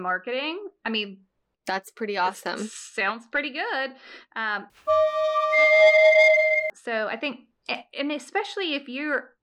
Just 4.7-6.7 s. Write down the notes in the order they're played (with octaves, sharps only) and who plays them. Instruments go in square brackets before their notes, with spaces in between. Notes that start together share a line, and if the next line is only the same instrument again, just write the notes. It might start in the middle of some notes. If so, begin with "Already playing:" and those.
[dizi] D#5 [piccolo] D6
[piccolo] C7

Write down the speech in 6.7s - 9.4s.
so I think, and especially if you're,